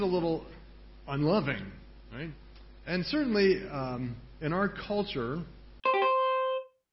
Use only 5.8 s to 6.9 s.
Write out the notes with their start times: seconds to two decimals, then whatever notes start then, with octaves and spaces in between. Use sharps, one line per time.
5.85 C5
5.94 G4
6.02 C5